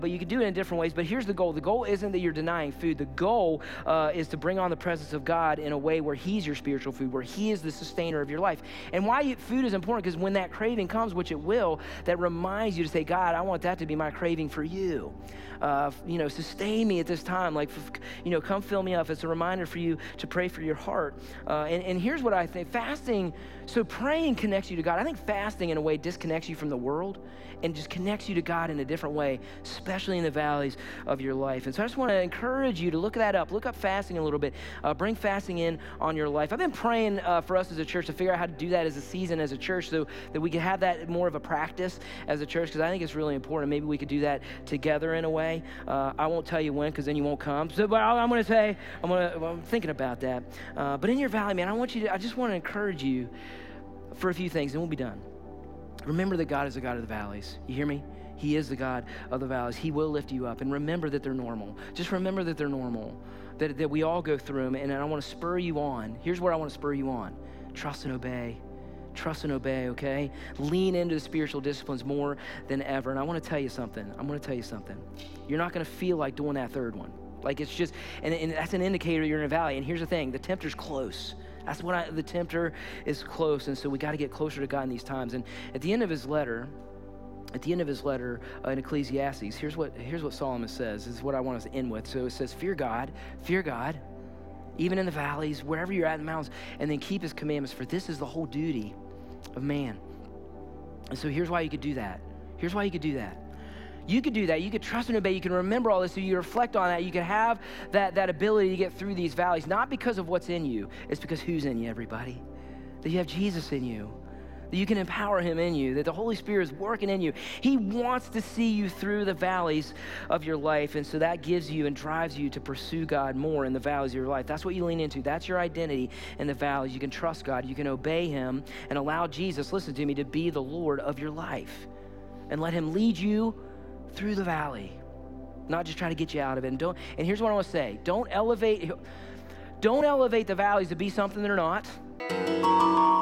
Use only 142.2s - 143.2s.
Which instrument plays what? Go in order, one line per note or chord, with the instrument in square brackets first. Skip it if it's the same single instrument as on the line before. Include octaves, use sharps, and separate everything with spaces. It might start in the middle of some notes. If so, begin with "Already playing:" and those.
Already playing: [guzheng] B3 E4
F#2
E4
[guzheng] E4 [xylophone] A#5 C#6
[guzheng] E4 [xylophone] B5 D6
[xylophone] A#5 C#6